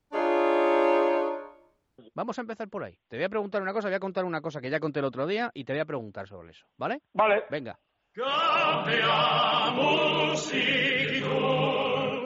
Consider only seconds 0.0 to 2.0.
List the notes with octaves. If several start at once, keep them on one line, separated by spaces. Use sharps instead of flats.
D4 D#4 F4 G#4 C#5